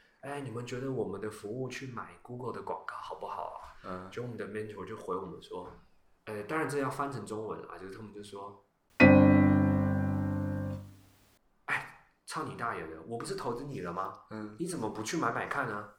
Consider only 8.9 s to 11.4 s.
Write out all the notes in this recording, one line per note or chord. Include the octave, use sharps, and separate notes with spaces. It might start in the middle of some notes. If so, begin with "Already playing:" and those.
G1 C4 D4 B6 D#7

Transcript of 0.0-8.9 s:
：“哎，你们觉得我们的服务去买 Google 的广告好不好啊？”嗯就我们的 mentor 就回我们说：“呃，当然这要翻成中文啊，就是他们就说，